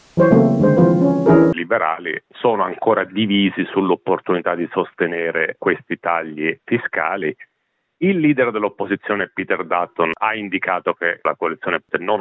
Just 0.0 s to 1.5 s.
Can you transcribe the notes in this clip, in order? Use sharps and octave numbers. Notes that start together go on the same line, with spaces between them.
E3 F#3 C5 C#5
C#3 F#3 A3 A#3 C4
D3 D#3 G#3 C5
E3 F3 C4 F4 B4 C5
C#4
E3 C#4 D4 E4 G#4 A#4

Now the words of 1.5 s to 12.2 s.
liberali sono ancora divisi sull'opportunità di sostenere questi tagli fiscali. Il leader dell'opposizione Peter Dutton ha indicato che la coalizione non